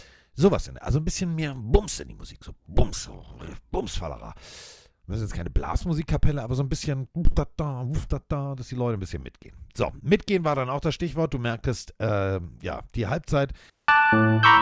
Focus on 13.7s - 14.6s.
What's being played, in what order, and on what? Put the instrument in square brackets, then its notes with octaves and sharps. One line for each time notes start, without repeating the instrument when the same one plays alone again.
[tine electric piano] A5 D6 F#6
A2
A#5 B5 C#6 D6 E6 G6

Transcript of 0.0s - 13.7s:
sowas. In, also ein bisschen mehr Bums in die Musik. So Bums, so Das ist jetzt keine Blasmusikkapelle, aber so ein bisschen, dass die Leute ein bisschen mitgehen. So, mitgehen war dann auch das Stichwort. Du merktest, äh, ja, die Halbzeit,